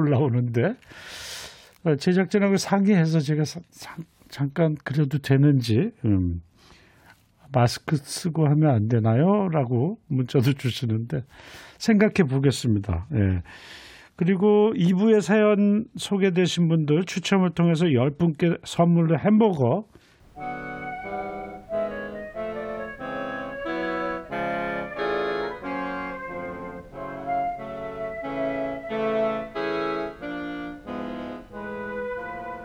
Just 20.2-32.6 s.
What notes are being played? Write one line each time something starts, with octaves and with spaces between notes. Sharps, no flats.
D3 F#3 B3 F#5
G#2 E3 G3
G2 D#3 G#3 B3 E5
C#5
D#5
A#2 F3 A3 E5
D5
D5
C#5
C#3 E3 G#3 C4 C#5
F#3 B3 E4
D#5
C#3 F3 G#3 D5
E3 A3 C#4 F4 G#4
A#4
B4
F#3 A#3 C#4 C5
F#2 D3 F3 A3 C4
C#3 F#3 A3 C#4 E4 C5
F#5
F5
C#3 F#3 A3 E5
C#3 E3 A3 C#4
C#3 E3 A3
E3 A3 C#4 E4 G#4
F3 A#3 D4
G#2 F3 G#3 B3 E4
A2 E3 G#3 B4
A2 F3 A#3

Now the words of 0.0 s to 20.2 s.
올라오는데, 어, 제작진하고 상의해서 제가 사, 사, 잠깐 그래도 되는지, 음, 마스크 쓰고 하면 안 되나요? 라고 문자도 주시는데, 생각해 보겠습니다. 예. 그리고 2부의 사연 소개되신 분들 추첨을 통해서 10분께 선물로 햄버거